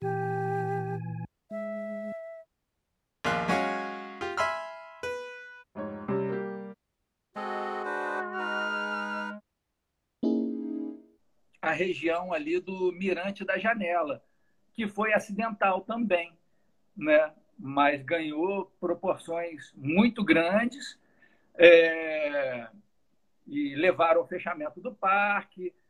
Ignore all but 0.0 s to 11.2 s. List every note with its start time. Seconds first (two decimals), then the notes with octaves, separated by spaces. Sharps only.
0.02 A#2 E3 G4 G#5
1.51 G#3 E5
3.25 A#1 D#2 A#2 F5 C6 F#6
3.48 F#3 G#3 C#4 F#4 C#5 F5
4.21 F4 G4
4.37 E5 G#5 B5 C6 E6 F6
5.03 B4
5.75 F1 G#2 C#5
6.08 C3 G3 C#4
6.29 A#3 G4
7.36 G#3 C4 F#4 A4 D#5
7.85 D4 B4 C5
8.39 D#4 B4 F6
10.23 A#3 C#4 D#4 E4 G#4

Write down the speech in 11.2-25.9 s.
à região ali do Mirante da Janela, que foi acidental também, né? Mas ganhou proporções muito grandes é, e levaram ao fechamento do parque